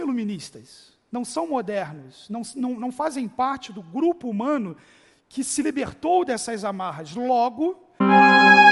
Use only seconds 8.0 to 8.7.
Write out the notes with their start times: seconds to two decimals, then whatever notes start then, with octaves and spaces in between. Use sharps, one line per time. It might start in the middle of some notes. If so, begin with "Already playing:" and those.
Already playing: G3 C4
8.12 G#5